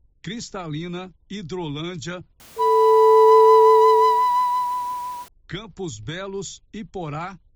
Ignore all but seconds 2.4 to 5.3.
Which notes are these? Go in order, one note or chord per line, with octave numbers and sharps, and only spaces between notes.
A4 B5